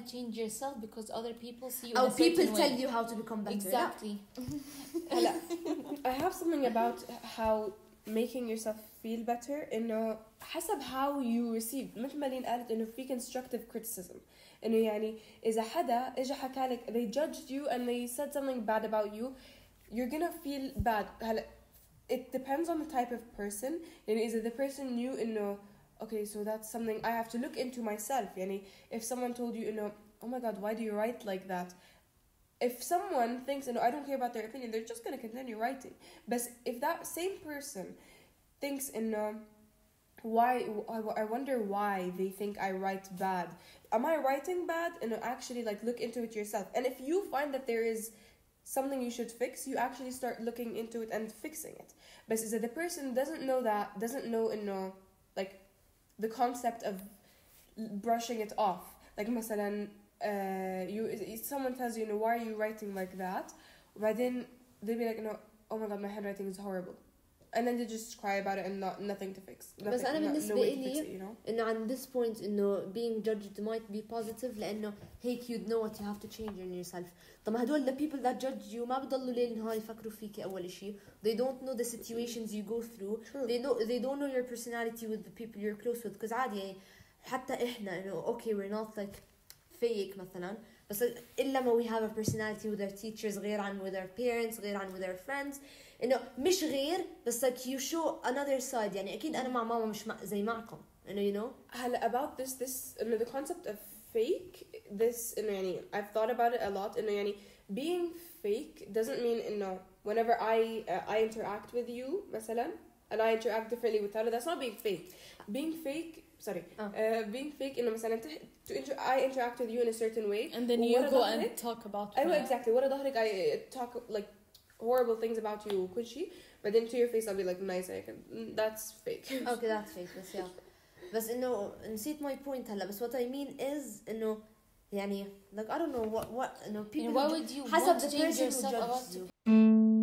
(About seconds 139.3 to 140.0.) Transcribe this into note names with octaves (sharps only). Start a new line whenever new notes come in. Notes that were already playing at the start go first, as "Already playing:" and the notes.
A3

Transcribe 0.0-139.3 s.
to change yourself because other people see you أو in a certain people way. tell you how to become better exactly هلا I have something about how making yourself feel better إنه حسب how you receive مثل ما لين قالت إنه في constructive criticism إنه يعني إذا حدا إجا حكى لك they judged you and they said something bad about you you're gonna feel bad هلا it depends on the type of person يعني إذا the person knew إنه okay so that's something I have to look into myself يعني if someone told you إنه oh my god why do you write like that if someone thinks, you know, I don't care about their opinion, they're just gonna continue writing. But if that same person thinks, in uh, why, I I wonder why they think I write bad. Am I writing bad? And actually, like, look into it yourself. And if you find that there is something you should fix, you actually start looking into it and fixing it. But is that the person doesn't know that, doesn't know, you know, like, the concept of brushing it off. Like, مثلا, uh, you someone tells you, you know, why are you writing like that? But then they'll be like, no, oh my god, my handwriting is horrible. and then they just cry about it and not nothing to fix. بس Nothing, أنا no- بالنسبة no way to إلي- fix it, you know. انه عن this point انه being judged might be positive لانه هيك you know what you have to change in yourself طب ما هدول the people that judge you ما بضلوا ليل نهار يفكروا فيكي اول شيء they don't know the situations you go through True. they know they don't know your personality with the people you're close with because عادي يعني حتى احنا انه okay we're not like fake مثلا بس الا ما we have a personality with our teachers غير عن with our parents غير عن with our friends انه مش غير بس like you show another side يعني اكيد انا مع ماما مش مع زي معكم انه you know هلا about this this انه the concept of fake this انه يعني I've thought about it a lot انه يعني being fake doesn't mean انه whenever I uh, I interact with you مثلا and I interact differently with Tala that's not being fake being fake sorry آه. uh, being fake انه مثلا انت to inter I interact with you in a certain way And then you وورا go ظهرك- and talk about ايوه me. exactly ورا ظهرك I talk like horrible things about you كل شيء but then to your face I'll be like nice I can that's fake okay that's fake بس yeah بس انه نسيت my point هلا بس what I mean is انه يعني like I don't know what what انه And people why who- would you حسب want to the change person who yourself about judges the you.